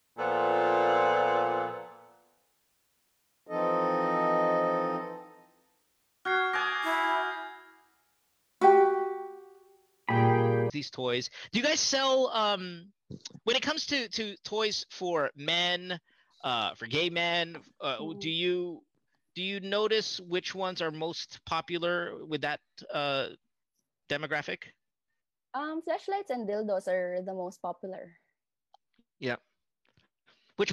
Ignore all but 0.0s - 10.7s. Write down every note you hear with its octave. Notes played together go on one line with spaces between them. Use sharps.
A#2 F3 B3 A4 D5
E3 F3 C4 D#4 A4 D#5
F#4 F6 G#6 C7
G#5 D6 D#6 G6 A#6
E4
F#4 G4 G5
A#2 G3 A#3 G#4 G5 B5